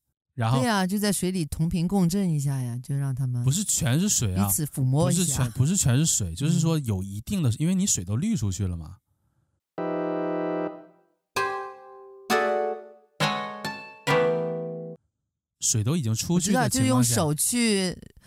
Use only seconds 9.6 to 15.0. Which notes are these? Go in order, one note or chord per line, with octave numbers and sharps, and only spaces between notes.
F3 D#4 G4 B4 E5
G4 C5 G#5
F#4 G#4 A4 D5 E5 F#5
G#3 A4 C#5 D#5 F#5 G#5
A5
E3 A3 B3 G4 A#4 B4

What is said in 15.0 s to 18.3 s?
水都已经出去我知道，就用手去